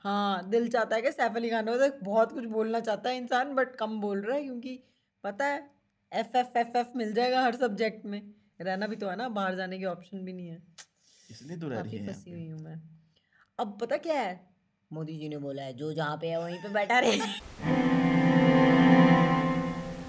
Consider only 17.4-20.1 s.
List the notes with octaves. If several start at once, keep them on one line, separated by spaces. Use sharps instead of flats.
D3 E3 F3 B3 C4